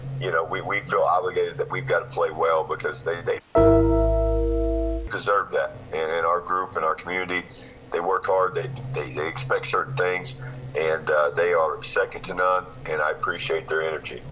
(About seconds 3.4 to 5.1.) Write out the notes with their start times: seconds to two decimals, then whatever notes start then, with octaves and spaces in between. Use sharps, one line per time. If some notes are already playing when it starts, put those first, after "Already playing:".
3.55 G#1 E4 A#4 E5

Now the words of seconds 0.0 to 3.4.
you know, we, we feel obligated that we've got to play well because they, they